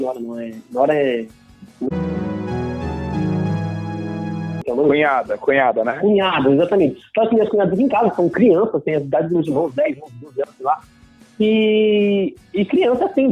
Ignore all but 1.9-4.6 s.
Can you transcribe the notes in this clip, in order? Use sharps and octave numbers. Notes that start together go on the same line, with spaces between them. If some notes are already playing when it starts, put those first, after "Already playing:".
Already playing: E2 D#3 F#3 B4
G#2 F#3
E2 B2 F#3 G#5
D#2 C#3 F#3 A5
G#2 D#3 F#3 G#5
G#2 E3 G#5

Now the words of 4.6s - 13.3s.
que é o nome? Cunhada, cunhada, né? Cunhada, exatamente. Então, as minhas cunhadas aqui em casa são crianças, têm a idade dos meus irmãos, 10, 11, 12 anos, sei lá. E, e criança, assim,